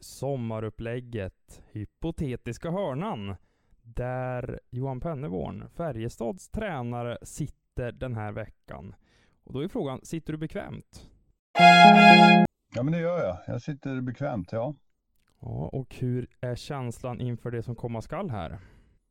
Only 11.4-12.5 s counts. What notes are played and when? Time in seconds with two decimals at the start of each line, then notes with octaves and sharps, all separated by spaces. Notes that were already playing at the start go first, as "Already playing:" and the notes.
11.59 F3 F5 G#5
11.85 G#3
11.97 F5 G#5
12.10 F3